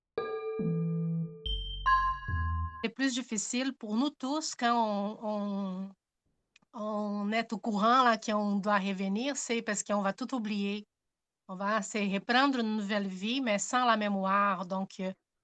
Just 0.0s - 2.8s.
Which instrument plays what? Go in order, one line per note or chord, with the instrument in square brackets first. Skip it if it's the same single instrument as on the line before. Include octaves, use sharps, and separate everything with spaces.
[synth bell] A4
[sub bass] E3
[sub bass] F#1 [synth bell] G7
[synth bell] C6 G#6
[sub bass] E2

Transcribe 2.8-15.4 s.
est plus difficile pour nous tous quand on, on, est au courant là qu'on doit revenir, c'est parce qu'on va tout oublier. On va reprendre une nouvelle vie, mais sans la mémoire. Donc, euh,